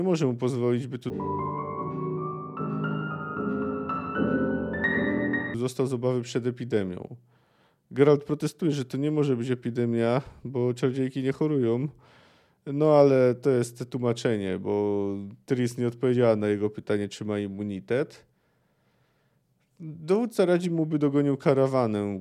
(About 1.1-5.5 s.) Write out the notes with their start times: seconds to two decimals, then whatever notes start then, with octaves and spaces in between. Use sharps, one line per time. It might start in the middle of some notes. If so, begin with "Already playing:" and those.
Already playing: F#2 D3 G3 A#3 D4
1.20 B5
1.39 C6
1.58 C#6
1.78 C3 D#3 F#3 C#6
2.17 D6
2.57 C3 D#3 G#3 E6
2.84 F6
3.10 D#6
3.36 F2 C#3 F3 G#3 E6
3.62 E6
3.89 E6
4.15 E2 C3 F3 A3 C#4 F#6
4.73 A6
4.84 A#6
4.94 B2 G#3 B3 D4 B6
5.33 A#6